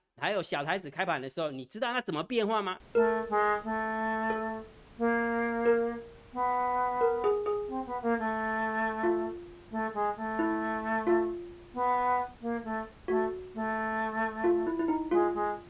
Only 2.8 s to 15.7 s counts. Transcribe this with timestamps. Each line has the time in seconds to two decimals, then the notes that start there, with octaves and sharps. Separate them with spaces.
2.95 A3 A#4
3.29 G#3
3.63 A3
4.30 A4
4.98 A#3
5.66 A#4
6.33 B3
7.01 A#4
7.24 G#4
7.46 G#4
7.68 C4
7.86 B3
8.02 A#3
8.19 A3
9.03 F4
9.71 A3
9.94 G#3
10.17 A3
10.39 E4
11.07 F4
11.74 B3
12.41 A#3
12.64 A3
13.08 A3 F#4
13.54 A3
14.44 F4
14.67 E4
14.79 E4
14.88 D#4
15.11 G#3 F4
15.34 G#3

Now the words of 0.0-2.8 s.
还有小台子开盘的时候，你知道它怎么变化吗？